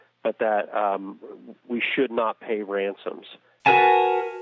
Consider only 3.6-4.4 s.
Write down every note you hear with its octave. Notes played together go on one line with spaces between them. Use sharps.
F#4 A#4 B4 G#5 A5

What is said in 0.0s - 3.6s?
but that um, we should not pay ransoms.